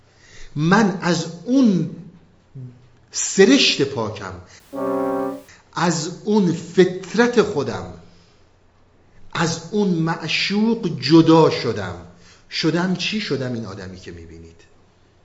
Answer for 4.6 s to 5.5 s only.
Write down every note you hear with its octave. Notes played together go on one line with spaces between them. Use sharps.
C3 G3 C#4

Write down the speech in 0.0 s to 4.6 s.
من از اون سرشت پاکم